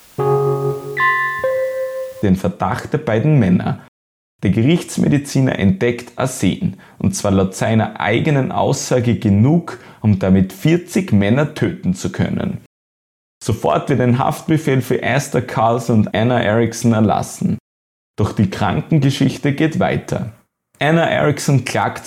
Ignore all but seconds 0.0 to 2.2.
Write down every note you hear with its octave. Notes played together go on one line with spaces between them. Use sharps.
C#3 F#4 G#4
C6 A6 B6
C5